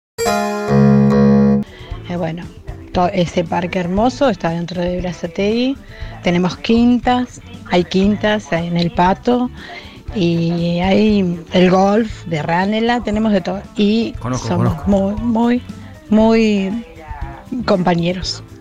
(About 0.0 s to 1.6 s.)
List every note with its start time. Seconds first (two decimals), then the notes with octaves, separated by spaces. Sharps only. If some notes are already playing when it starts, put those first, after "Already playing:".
0.19 A#4
0.26 G#3 F4 G#4
0.68 C#2
1.11 C#2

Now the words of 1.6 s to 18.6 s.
Eh, bueno, to- ese parque hermoso está dentro de Verazategui. Tenemos quintas, hay quintas en el Pato. Y hay el golf de Ranela, tenemos de todo. Y Conozco, somos conozco. muy, muy, muy compañeros.